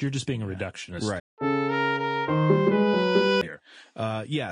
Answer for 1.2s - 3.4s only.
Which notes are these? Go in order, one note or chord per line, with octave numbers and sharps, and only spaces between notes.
C#3 A4
A#4
A#4
D#3 C5
G3
G3
G#3 B4
F#3
G3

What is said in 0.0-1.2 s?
You're just being a reductionist right.